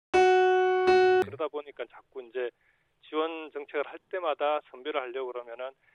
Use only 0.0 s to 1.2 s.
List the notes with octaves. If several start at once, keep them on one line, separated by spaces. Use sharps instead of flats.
F#4
F#4